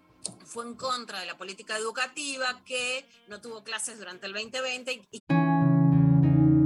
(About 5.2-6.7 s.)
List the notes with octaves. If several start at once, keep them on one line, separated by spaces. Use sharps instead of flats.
E3 C#4
C#3
E2
E2 D#4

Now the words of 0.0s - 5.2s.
fue en contra de la política educativa, que no tuvo clases durante el 2020 y